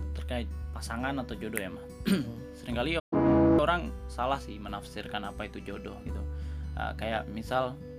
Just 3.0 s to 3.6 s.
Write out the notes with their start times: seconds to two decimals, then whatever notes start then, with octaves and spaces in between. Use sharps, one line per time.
3.12 E2 C#3 E3 G#3